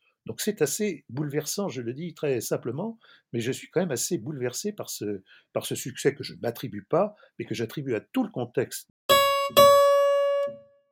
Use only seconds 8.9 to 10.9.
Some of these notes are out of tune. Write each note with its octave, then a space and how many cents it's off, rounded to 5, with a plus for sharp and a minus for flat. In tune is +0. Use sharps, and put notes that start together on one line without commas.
C#5 +10
C#5 +30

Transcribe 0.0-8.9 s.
Donc c'est assez bouleversant, je le dis très simplement, mais je suis quand même assez bouleversé par ce, par ce succès que je ne m'attribue pas, mais que j'attribue à tout le contexte